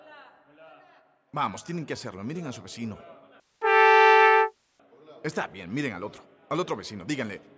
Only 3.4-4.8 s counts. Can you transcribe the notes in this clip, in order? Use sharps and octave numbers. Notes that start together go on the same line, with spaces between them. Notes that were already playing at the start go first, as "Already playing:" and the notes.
G4 A4